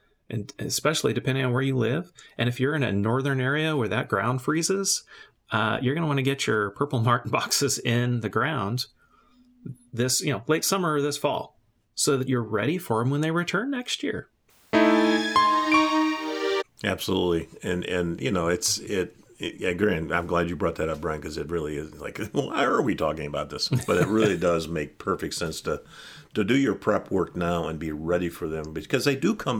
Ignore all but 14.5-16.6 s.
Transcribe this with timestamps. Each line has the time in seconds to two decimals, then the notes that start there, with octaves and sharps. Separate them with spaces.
14.73 A3 D#4 E4 G#5 G#6 A6
15.36 D#4 A#5 C6
15.72 C#6 D7
16.15 G4 A#4 D5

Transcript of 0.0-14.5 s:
and especially depending on where you live. And if you're in a northern area where that ground freezes, uh, you're going to want to get your purple martin boxes in the ground this, you know, late summer or this fall, so that you're ready for them when they return next year.